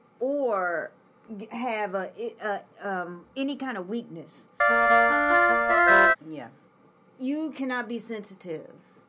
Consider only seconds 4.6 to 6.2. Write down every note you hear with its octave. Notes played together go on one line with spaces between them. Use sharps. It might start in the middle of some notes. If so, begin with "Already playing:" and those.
Already playing: D5 F5
A#3
A#3
D4
F4
A#3
F4 E5
F5
G3 C5 E5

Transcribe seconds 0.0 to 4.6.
or have a, a um, any kind of weakness.